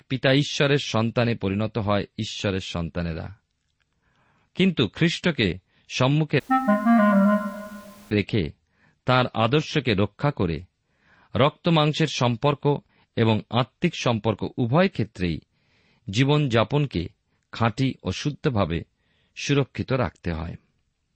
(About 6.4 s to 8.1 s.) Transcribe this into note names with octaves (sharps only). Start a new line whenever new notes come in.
C4
G#3
A#3
G#3
G3
G#3